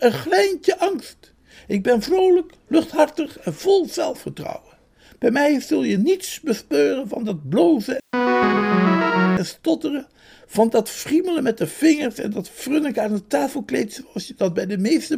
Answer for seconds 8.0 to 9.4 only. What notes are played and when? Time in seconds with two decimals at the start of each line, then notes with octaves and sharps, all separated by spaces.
8.13 B3
8.27 F#4
8.42 G#3
8.57 G#3
8.72 F#3
8.86 E4
9.01 A#4
9.16 F#3